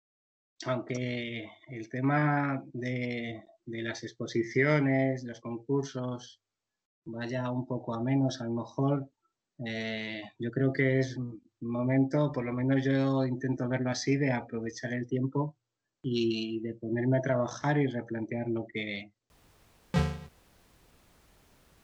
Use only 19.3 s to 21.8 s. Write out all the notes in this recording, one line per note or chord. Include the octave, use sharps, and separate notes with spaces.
D#2 D3 F3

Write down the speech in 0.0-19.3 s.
Aunque el tema de, de las exposiciones, los concursos, vaya un poco a menos, a lo mejor eh, yo creo que es momento, por lo menos yo intento verlo así, de aprovechar el tiempo y de ponerme a trabajar y replantear lo que,